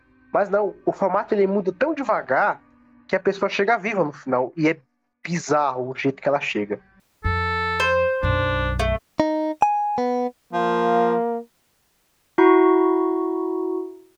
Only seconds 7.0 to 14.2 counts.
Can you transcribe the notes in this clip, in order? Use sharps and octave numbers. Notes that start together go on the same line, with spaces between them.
F2 A4
C5
B1 F#2 D4
A3
D#4
G#5
B3
F3 A#3
E4 F#4 A#5 C#6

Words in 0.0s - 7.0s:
mas não, o formato ele muda tão devagar que a pessoa chega viva no final. E é bizarro o jeito que ela chega.